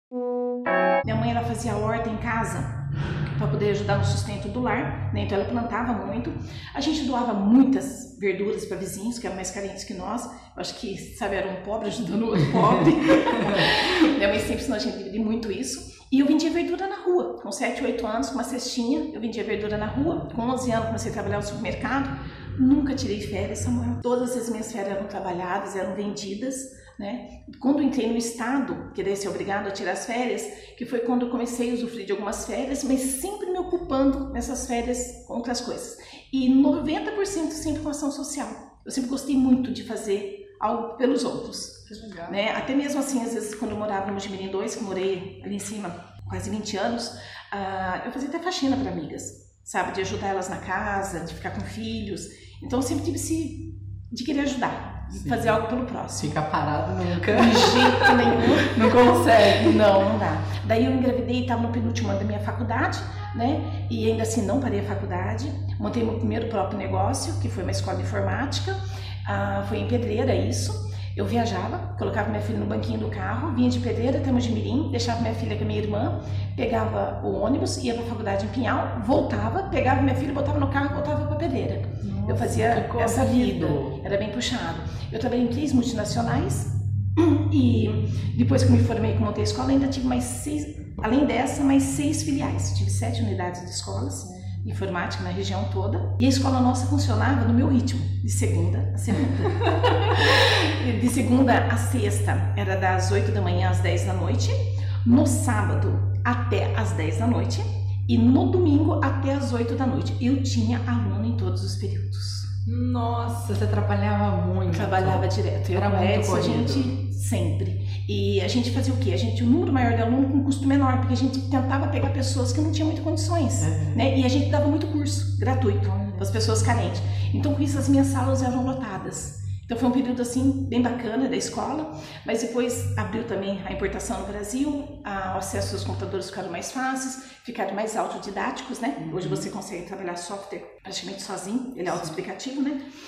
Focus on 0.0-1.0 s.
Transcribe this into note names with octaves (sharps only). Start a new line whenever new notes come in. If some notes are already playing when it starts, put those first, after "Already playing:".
B3
F#3 C4 E4 C#5 G#5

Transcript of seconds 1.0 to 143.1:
Minha mãe, ela fazia horta em casa para poder ajudar no sustento do lar, né? Então, ela plantava muito. A gente doava muitas verduras para vizinhos que eram mais carentes que nós. Eu acho que, sabe, era um pobre ajudando o outro pobre. Minha mãe sempre ensinou a gente a muito isso. E eu vendia verdura na rua. Com 7, 8 anos, com uma cestinha, eu vendia verdura na rua. Com 11 anos, comecei a trabalhar no supermercado. Nunca tirei férias, Samuel. Todas as minhas férias eram trabalhadas, eram vendidas. Né? Quando entrei no estado, que daí ser obrigado a tirar as férias, que foi quando eu comecei a usufruir de algumas férias, mas sempre me ocupando nessas férias com outras coisas. E 90% sempre com ação social. Eu sempre gostei muito de fazer algo pelos outros. Que legal. Né? Até mesmo assim, às vezes, quando eu morava no Mojimirim 2, que morei ali em cima quase 20 anos, uh, eu fazia até faxina para amigas, sabe? De ajudar elas na casa, de ficar com filhos. Então eu sempre tive esse de querer ajudar, de fazer algo pelo próximo. Fica parado nunca. De jeito nenhum. não consegue. Não, não dá. Daí eu engravidei e estava no penúltimo ano da minha faculdade, né? E ainda assim não parei a faculdade. Montei meu primeiro próprio negócio, que foi uma escola de informática. Ah, foi em Pedreira isso. Eu viajava, colocava minha filha no banquinho do carro, vinha de Pedreira até Mojimirim, deixava minha filha com a minha irmã, pegava o ônibus, ia para a faculdade em Pinhal, voltava, pegava minha filha, botava no carro e voltava para Pedreira. Nossa, eu fazia essa vida, era bem puxado. Eu trabalhei em três multinacionais e depois que me formei com montei a escola, ainda tive mais seis, além dessa, mais seis filiais. Tive sete unidades de escolas informática na região toda. E a escola nossa funcionava no meu ritmo, de segunda a segunda. de segunda a sexta era das 8 da manhã às 10 da noite, no sábado até às 10 da noite e no domingo até às 8 da noite. Eu tinha aluno em todos os períodos. Nossa, você trabalhava muito. Trabalhava direto. Era muito a gente sempre. E a gente fazia o quê? A gente tinha um número maior de alunos com custo menor, porque a gente tentava pegar pessoas que não tinham muitas condições, uhum. né? E a gente dava muito curso gratuito para as pessoas carentes. Então, com isso, as minhas salas eram lotadas. Então foi um período assim bem bacana da escola, mas depois abriu também a importação no Brasil, o acesso aos computadores ficaram mais fáceis, ficaram mais autodidáticos, né? Uhum. Hoje você consegue trabalhar software praticamente sozinho, ele é autoexplicativo, né?